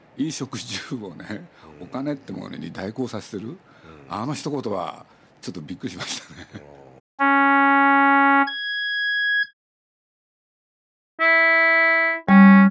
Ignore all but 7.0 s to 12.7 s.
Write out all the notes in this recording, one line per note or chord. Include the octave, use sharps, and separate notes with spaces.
C#4
G#6
E4
G3 C#4